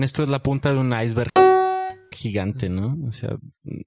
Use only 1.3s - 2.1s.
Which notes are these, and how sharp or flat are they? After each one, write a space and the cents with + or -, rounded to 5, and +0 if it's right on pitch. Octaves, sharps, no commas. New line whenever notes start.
F#4 +25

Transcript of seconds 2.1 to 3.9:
gigante, ¿no? O sea,